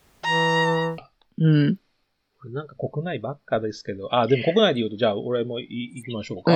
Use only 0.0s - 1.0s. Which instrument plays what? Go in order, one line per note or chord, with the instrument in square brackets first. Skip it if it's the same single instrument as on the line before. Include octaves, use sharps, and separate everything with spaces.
[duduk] E3 [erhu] A#5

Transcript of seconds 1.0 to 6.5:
かうん。なんか国内ばっかですけど、あ、でも国内で言うと、じゃあ俺もい行きましょうか。